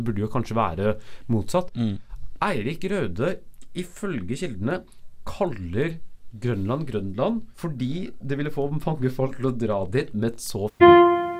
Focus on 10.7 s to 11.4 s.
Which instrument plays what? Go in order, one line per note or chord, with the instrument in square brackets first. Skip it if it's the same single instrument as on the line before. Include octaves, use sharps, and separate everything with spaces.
[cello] F4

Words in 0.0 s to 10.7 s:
Det burde jo kanskje være motsatt. Mm. Eirik Røde, ifølge kildene, kaller Grønland Grønland fordi det ville få mange folk til å dra dit med et så